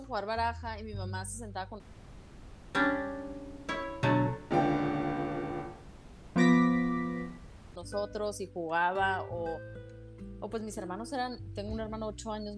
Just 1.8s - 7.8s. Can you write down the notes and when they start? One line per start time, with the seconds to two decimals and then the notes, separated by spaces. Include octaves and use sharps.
2.75 G3 C#4 D4
3.69 E4 C#5
4.03 B2 D3 F#3 A3
4.51 D#1 C#2 D3 G5
6.36 F3 B3 D6 A#6 B6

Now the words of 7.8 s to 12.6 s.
nosotros y jugaba o, o pues mis hermanos eran, tengo un hermano ocho años